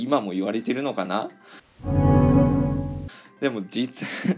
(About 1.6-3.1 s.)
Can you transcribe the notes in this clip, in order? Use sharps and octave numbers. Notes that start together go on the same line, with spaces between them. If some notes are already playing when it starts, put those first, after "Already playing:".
F1 G2 D3 B3 C#4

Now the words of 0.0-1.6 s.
今も言われてるのかな？